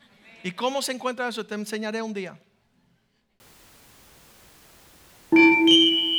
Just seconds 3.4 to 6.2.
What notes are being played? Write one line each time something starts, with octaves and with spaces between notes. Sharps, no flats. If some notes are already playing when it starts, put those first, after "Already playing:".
E4 D7
F#7 G7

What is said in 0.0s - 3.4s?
¿Y cómo se encuentra eso? Te enseñaré un día.